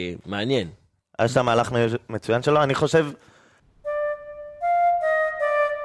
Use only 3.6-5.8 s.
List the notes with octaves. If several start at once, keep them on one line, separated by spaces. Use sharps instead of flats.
D5
F5
D#5
D5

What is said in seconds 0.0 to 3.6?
מעניין. היה שם מהלך מצוין שלו, אני חושב,